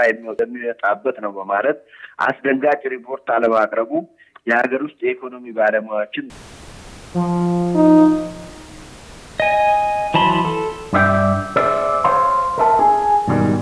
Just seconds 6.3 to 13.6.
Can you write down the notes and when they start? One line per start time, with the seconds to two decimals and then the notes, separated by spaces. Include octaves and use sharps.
7.14 F3
7.75 D#4
9.40 D#5 G#5
10.14 E3 F#3 A5 B5 C6
10.45 A4
10.93 G2 G3 D5 E5 G5
11.56 G#4 C5 D5 E5
12.04 C5 C#5 F5 C6
12.58 A#4 E5 A5
12.79 G#4
13.28 G#2 B2 D#3 G3